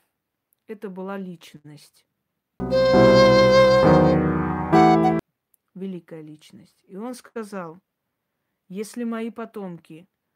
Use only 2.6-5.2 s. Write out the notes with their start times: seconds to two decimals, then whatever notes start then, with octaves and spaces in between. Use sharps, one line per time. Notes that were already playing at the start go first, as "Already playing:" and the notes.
Already playing: C2 C3 F#3 B3
2.71 C5
2.93 C2 B2 G3 B3 E4
3.82 E2 D#3 F#3 B3
4.72 E3 A3 E4 G4 F#5
5.03 F#5